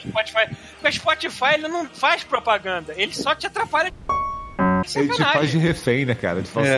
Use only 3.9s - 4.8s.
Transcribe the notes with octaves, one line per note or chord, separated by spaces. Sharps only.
C#6
F#2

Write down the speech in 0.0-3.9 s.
de Spotify. Porque o Spotify ele não faz propaganda, ele só te atrapalha